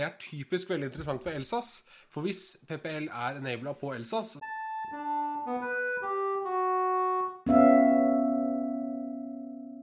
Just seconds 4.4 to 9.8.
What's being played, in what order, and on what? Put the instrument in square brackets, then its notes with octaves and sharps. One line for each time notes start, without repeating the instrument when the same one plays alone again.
[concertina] A5
D4
B3
B4
G4
F#4
[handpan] B3 C#4 E5 F5